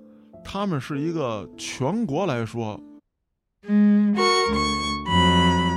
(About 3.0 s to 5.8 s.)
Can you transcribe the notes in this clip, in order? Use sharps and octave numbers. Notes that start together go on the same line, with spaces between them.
G#3
F#4 A#4 C#6
D2 C#6
F2 F#3 B5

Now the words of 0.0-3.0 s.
他们是一个全国来说，